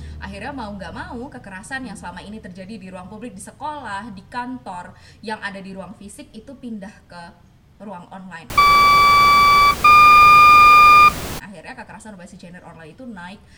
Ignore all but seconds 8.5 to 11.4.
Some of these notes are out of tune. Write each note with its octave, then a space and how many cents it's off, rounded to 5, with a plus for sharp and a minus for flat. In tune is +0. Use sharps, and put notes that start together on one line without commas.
D6 -30
D6 +45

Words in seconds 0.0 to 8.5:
Akhirnya mau nggak mau kekerasan yang selama ini terjadi di ruang publik di sekolah di kantor yang ada di ruang fisik itu pindah ke ruang online.